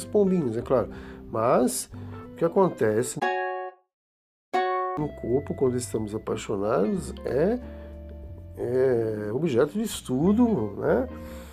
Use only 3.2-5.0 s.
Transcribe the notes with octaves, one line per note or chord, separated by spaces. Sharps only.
F#4 C#5 G#5
F#4 C#5 F#5 C#6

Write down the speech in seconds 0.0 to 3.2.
pombinhos, é claro. Mas o que acontece